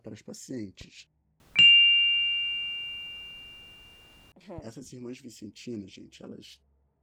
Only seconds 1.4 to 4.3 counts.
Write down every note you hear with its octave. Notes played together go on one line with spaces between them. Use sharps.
D7 F7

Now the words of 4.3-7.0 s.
Essas irmãs vicentinas, gente, elas